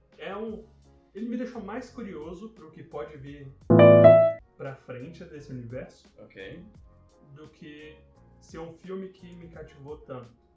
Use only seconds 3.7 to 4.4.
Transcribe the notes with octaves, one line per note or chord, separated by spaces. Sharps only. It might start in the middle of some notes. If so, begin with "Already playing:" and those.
Already playing: A2 E3 B3 F4
D5
E5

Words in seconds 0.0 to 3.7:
é um. Ele me deixou mais curioso pro que pode vir